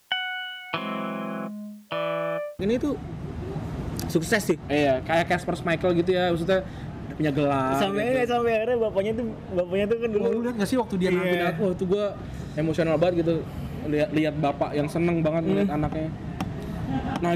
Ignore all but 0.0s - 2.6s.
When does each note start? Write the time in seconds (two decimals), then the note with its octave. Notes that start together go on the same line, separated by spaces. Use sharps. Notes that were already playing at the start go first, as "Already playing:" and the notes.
0.12 F#5
0.74 E3 F#3 G#3 C4
1.92 E3 D5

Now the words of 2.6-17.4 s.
ini tuh sukses sih Eh ya, kayak Casper Schmeichel gitu ya, maksudnya punya gelar. sampai gitu. sampai akhirnya bapaknya tuh bapaknya tuh kan dulu Oh, lihat gak sih waktu dia Iya. ngambil aku, itu gua emosional banget gitu lihat lihat bapak yang seneng banget ngeliat Hmm. anaknya. Nah,